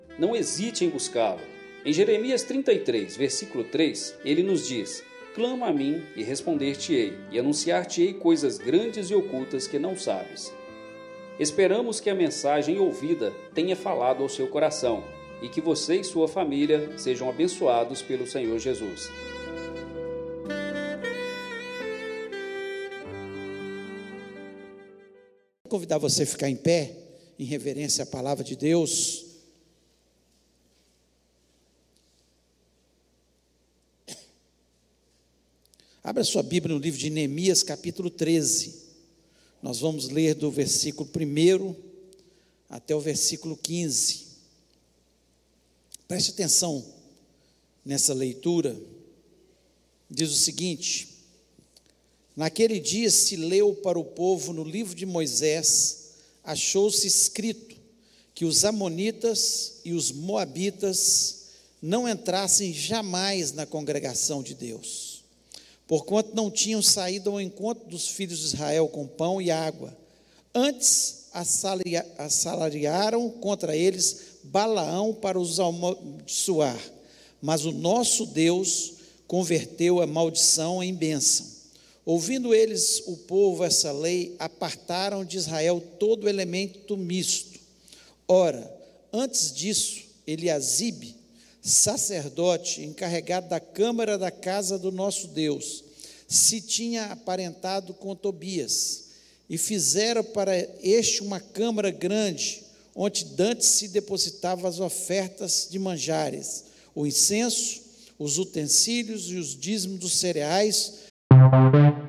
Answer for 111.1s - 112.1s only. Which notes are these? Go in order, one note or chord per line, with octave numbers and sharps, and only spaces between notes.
C3
C3
D3